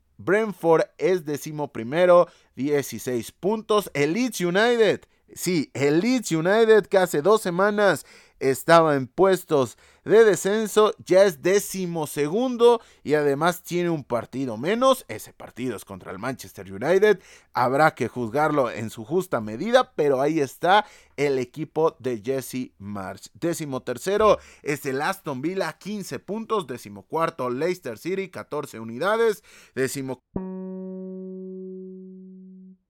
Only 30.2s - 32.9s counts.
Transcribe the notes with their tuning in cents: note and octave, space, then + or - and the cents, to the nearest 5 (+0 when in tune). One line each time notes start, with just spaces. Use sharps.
F#3 +20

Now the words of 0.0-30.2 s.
Brentford es décimo primero, 16 puntos. El Leeds United, sí, el Leeds United que hace dos semanas estaba en puestos de descenso, ya es décimo segundo y además tiene un partido menos. Ese partido es contra el Manchester United. Habrá que juzgarlo en su justa medida, pero ahí está el equipo de Jesse March. Décimo tercero es el Aston Villa, 15 puntos. Décimo cuarto, Leicester City, 14 unidades. Décimo